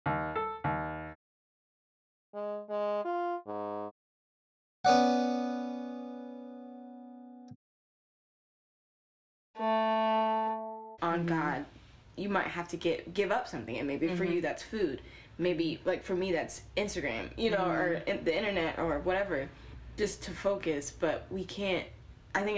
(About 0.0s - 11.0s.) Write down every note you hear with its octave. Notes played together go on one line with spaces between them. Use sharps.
D#2
A4
D#2
G#3
G#3
F4
G#2
B3 C#4 D5 F#5
A3